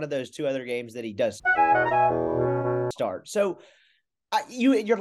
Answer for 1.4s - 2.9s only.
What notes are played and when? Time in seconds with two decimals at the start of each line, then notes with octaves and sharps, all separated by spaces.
1.46 F#5
1.55 E2 E5 G#5
1.73 B2 D#5 F#5
1.85 A#5
1.91 B2 E5 G#5
2.09 E2
2.28 B2
2.45 C#4
2.63 B2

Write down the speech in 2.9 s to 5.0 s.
start. So, I, you, you're,